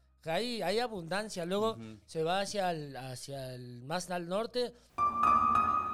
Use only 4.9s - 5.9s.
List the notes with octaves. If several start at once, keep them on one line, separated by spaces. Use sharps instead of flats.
D6
D#6
D6
D#6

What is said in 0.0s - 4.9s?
Hay, hay abundancia. Luego se va hacia el, hacia el más al norte,